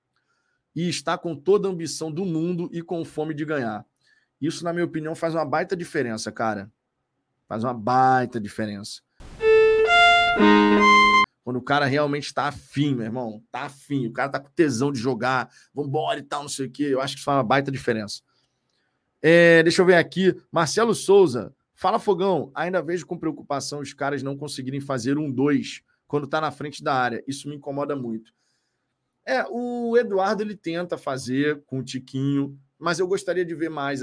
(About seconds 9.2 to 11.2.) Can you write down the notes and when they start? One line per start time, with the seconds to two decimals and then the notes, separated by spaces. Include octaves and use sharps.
9.41 A4
9.87 F5
10.37 G#3 D#4
10.79 C6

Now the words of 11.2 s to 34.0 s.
Quando o cara realmente está afim, meu irmão, tá afim, o cara tá com tesão de jogar, vambora e tal, não sei o quê. Eu acho que isso faz uma baita diferença. É, deixa eu ver aqui. Marcelo Souza. Fala, Fogão. Ainda vejo com preocupação os caras não conseguirem fazer um dois quando está na frente da área. Isso me incomoda muito. É, o Eduardo ele tenta fazer com o Tiquinho, mas eu gostaria de ver mais